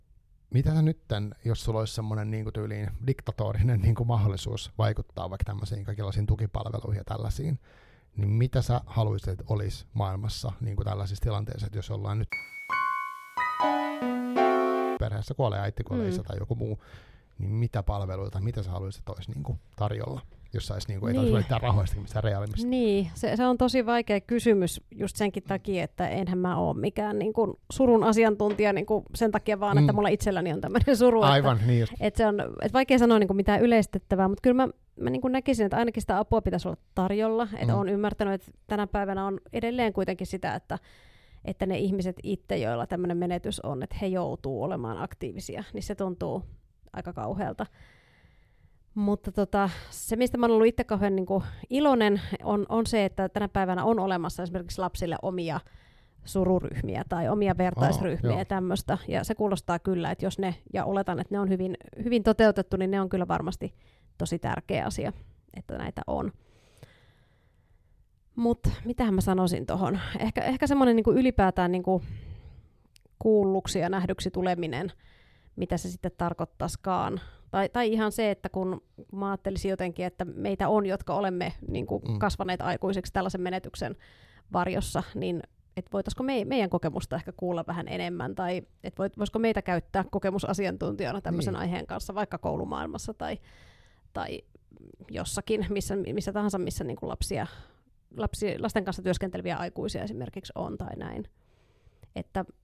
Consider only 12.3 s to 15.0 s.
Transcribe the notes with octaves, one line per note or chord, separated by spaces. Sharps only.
C#7
C6 C#6 F#6 C#7
B5 D#6 A#6 B6
D4 D#5 F#5 G#5 B5
B3
C4 F#4 A4 E5 F5 G5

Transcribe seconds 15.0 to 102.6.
perheessä kuolee äiti, kuolee Mm. isä tai joku muu, niin mitä palveluita, mitä sä haluaisit, että olisi niin kuin tarjolla, jos saisi, niin kuin, Niin. välittää rahoista, mistä reaalimista. Niin, se, se on tosi vaikea kysymys just senkin takia, että enhän mä ole mikään niin kuin surun asiantuntija niin kuin sen takia vaan, että Mm. mulla itselläni on tämmöinen suru. Aivan, niin just. Että, että se on että vaikea sanoa niin kuin mitään yleistettävää, mutta kyllä mä, mä niin kuin näkisin, että ainakin sitä apua pitäisi olla tarjolla. Että Mm. olen ymmärtänyt, että tänä päivänä on edelleen kuitenkin sitä, että, että ne ihmiset itse, joilla tämmöinen menetys on, että he joutuu olemaan aktiivisia, niin se tuntuu aika kauhealta. Mutta tota, se, mistä mä oon ollut itse kauhean niin kuin iloinen, on, on se, että tänä päivänä on olemassa esimerkiksi lapsille omia sururyhmiä tai omia vertaisryhmiä joo. ja tämmöistä. Ja se kuulostaa kyllä, että jos ne, ja oletan, että ne on hyvin, hyvin toteutettu, niin ne on kyllä varmasti tosi tärkeä asia, että näitä on. Mutta mitähän mä sanoisin tuohon? Ehkä, ehkä semmoinen niin ylipäätään niin kuin kuulluksi ja nähdyksi tuleminen, mitä se sitten tarkoittaisikaan Tai, tai ihan se, että kun mä ajattelisin jotenkin, että meitä on, jotka olemme niin kuin mm. kasvaneet aikuiseksi tällaisen menetyksen varjossa, niin että voitaisiko me, meidän kokemusta ehkä kuulla vähän enemmän, tai että voisiko meitä käyttää kokemusasiantuntijana tämmöisen niin. aiheen kanssa, vaikka koulumaailmassa tai, tai jossakin, missä, missä tahansa, missä niin kuin lapsia, lapsi, lasten kanssa työskenteleviä aikuisia esimerkiksi on tai näin. Että,